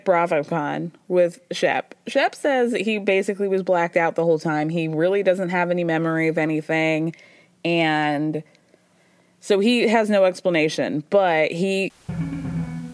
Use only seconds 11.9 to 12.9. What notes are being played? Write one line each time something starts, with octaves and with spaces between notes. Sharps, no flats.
E3
C#4
C4
E3
B3